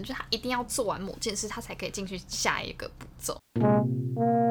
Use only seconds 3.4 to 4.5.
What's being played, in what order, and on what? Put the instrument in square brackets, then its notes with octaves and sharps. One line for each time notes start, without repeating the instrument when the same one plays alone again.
[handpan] A#2
[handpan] C3 [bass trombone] G#3
[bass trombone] A#3